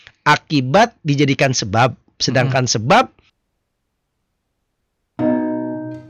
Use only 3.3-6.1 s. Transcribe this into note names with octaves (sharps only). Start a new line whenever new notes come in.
B2 D#4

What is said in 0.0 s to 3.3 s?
akibat dijadikan sebab sedangkan sebab